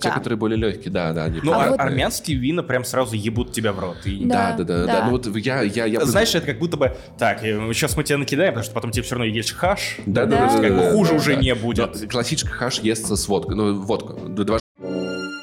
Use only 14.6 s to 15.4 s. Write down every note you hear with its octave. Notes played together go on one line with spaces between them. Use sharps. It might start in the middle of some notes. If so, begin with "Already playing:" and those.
F#2 C3 F#3 D4 F6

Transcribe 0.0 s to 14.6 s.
Те, которые более легкие, да, да. Ну, А ар- вот- армянские вина прям сразу ебут тебя в рот. И- Да, Да, да, да, да. да. Ну вот я, я, я... Знаешь, это как будто бы, так, сейчас мы тебя накидаем, потому что потом тебе все равно есть хаш. Да, да, Да. да, да, Как бы да, хуже да, уже да. не будет. Классический хаш естся с водкой. Ну, водка. Два